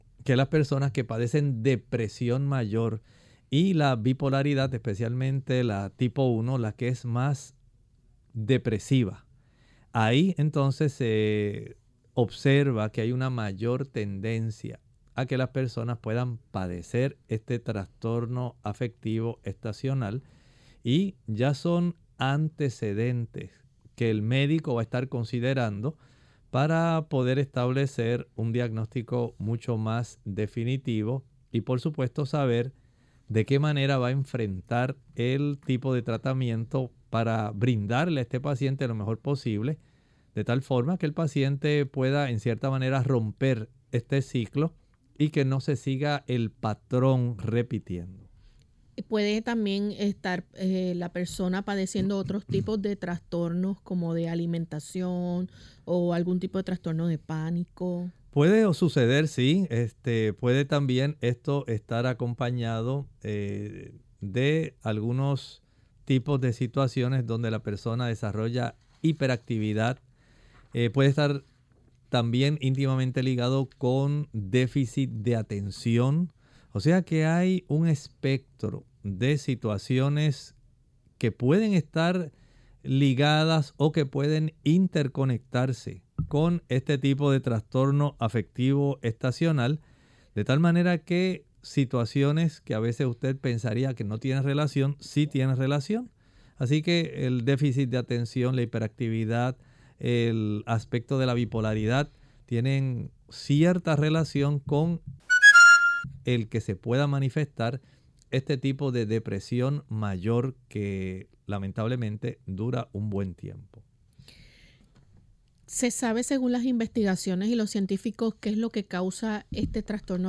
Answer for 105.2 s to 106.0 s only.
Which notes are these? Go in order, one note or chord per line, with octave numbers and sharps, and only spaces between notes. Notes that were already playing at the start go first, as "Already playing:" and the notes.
F#6
G#6
F6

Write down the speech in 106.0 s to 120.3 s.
el que se pueda manifestar este tipo de depresión mayor que lamentablemente dura un buen tiempo. ¿Se sabe según las investigaciones y los científicos qué es lo que causa este trastorno